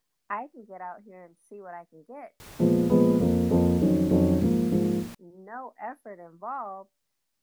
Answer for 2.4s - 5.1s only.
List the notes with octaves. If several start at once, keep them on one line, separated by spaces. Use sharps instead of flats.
A#2 F3 G#3 B3
A#2 F3 G#3 B3
F2 F3 A#3
F2 F3 A#3
F2 D#3 F#3 C#4 F#4
F2 D#3 F#3 C#4 F#4
G#2 F3 A#3
G#2 F3 A#3